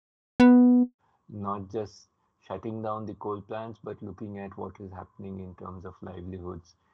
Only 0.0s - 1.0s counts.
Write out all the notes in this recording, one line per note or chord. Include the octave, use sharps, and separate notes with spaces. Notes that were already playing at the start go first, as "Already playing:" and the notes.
B3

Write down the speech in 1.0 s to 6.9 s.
not just shutting down the coal plants, but looking at what is happening in terms of livelihoods